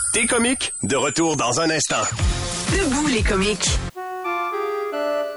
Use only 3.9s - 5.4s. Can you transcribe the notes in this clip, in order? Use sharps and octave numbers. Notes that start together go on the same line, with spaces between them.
F#4
F4 A5 D6
G4 G#4
D4 E5 F#6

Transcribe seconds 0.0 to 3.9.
T'es comiques, de retour dans un instant. Debout les comiques.